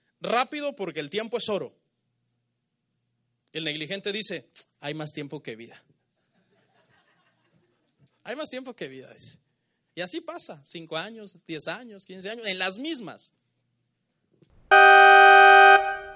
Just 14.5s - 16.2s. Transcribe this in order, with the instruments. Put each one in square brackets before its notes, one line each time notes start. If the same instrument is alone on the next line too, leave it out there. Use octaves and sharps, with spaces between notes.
[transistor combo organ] G4 D#5 F#5 G5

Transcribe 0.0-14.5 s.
rápido porque el tiempo es oro. El negligente dice, hay más tiempo que vida. Hay más tiempo que vida, dice. Y así pasa, cinco años, diez años, quince años, en las mismas.